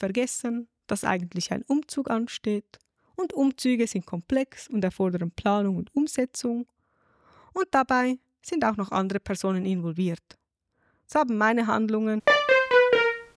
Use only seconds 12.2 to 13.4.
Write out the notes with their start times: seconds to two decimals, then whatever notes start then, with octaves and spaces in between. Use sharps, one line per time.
12.27 D5
12.49 C5
12.71 B4
12.93 A#4